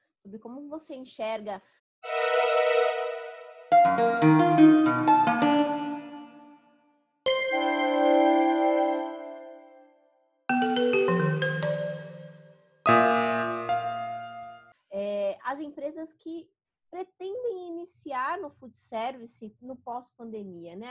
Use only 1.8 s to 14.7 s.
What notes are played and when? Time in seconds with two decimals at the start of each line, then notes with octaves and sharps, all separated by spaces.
2.01 A#4 B4 D#5 E5 F#5 E6
3.72 F5
3.85 F#2
3.98 A#3
4.22 D#3
4.39 F4
4.58 D#4
4.86 B2
5.08 A5
5.27 A#3
5.42 D4
7.26 C5 C7
7.52 D4 E4 G5
10.49 B3
10.62 A4
10.76 B4
10.93 G4
11.08 F3
11.20 D#3
11.42 C5
11.63 D5
12.86 A#2 E5 D#6
13.69 F5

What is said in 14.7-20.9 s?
é, as empresas que pretendem iniciar no food service no pós-pandemia, né?